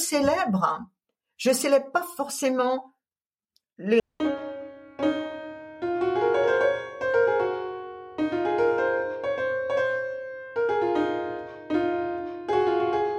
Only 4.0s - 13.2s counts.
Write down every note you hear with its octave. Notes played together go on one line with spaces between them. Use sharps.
D#4
C#4
C#4
D#4
F4
F#4
G#4
A#4
C#5
A#4
C5
C#5
C5
A#4
G#4
F#4
D#4
F4
G#4
A#4
C5
C#5
C5
C#5
C5
A#4
G#4
F4
D#4
D#4
F4
G#4
F#4
F4
F#4
G#4